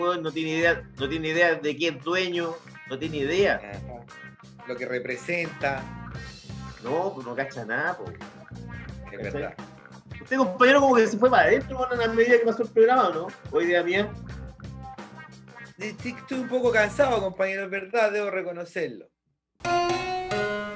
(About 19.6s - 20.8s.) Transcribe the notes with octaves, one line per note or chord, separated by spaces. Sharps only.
F4
F#4
G#3